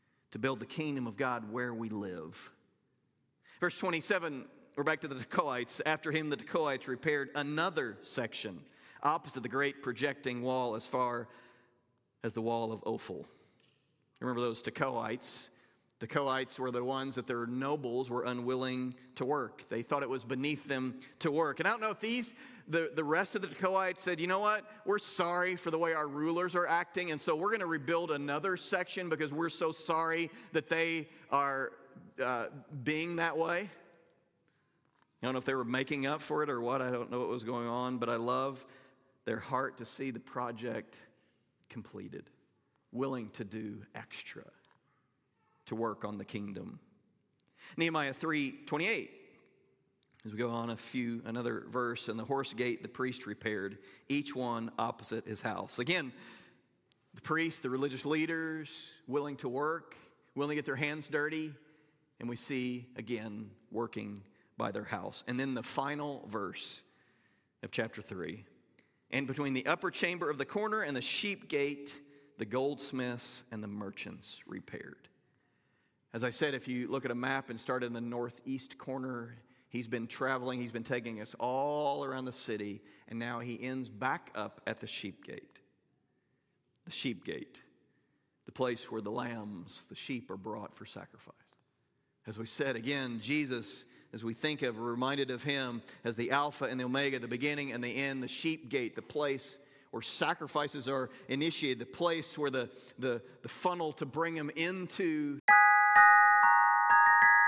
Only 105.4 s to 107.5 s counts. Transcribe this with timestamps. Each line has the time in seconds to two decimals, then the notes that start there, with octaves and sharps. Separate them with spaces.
105.48 G#5 D#6 F#6 G#6 B6
105.96 G#5 D#6 F#6 A#6
106.43 A#5 C#6 F#6
106.90 A#5 D#6 F#6 G#6
107.06 A#6
107.22 G#6 B6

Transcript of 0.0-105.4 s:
to build the kingdom of God where we live. Verse 27, we're back to the Tekoites. After him, the Tekoites repaired another section opposite the great projecting wall as far as the wall of Ophel. Remember those Tekoites? Tekoites were the ones that their nobles were unwilling to work. They thought it was beneath them to work. And I don't know if these, the, the rest of the Tekoites said, you know what? We're sorry for the way our rulers are acting, and so we're going to rebuild another section because we're so sorry that they are uh, being that way. I don't know if they were making up for it or what. I don't know what was going on, but I love their heart to see the project completed, willing to do extra to work on the kingdom. Nehemiah 3:28 as we go on a few another verse and the horse gate the priest repaired each one opposite his house. Again, the priests, the religious leaders willing to work, willing to get their hands dirty, and we see again working by their house. And then the final verse of chapter 3. And between the upper chamber of the corner and the sheep gate, the goldsmiths and the merchants repaired. As I said, if you look at a map and start in the northeast corner, he's been traveling, he's been taking us all around the city, and now he ends back up at the sheep gate. The sheep gate, the place where the lambs, the sheep, are brought for sacrifice. As we said again, Jesus, as we think of, reminded of him as the Alpha and the Omega, the beginning and the end, the sheep gate, the place where sacrifices are initiated, the place where the, the, the funnel to bring them into